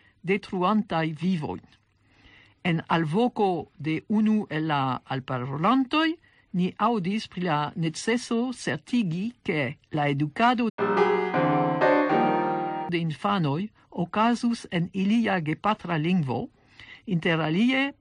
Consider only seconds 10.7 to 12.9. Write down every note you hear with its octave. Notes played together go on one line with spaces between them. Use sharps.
A#1 G3 E6
F#3 G4 G#4
E2 D3 C4
D4 F#4 C5 C#5 D#5
D#3 F3 G3 A#3 D#4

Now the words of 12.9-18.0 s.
de infanoi ocasus en ilia gepatra lingvo, interalie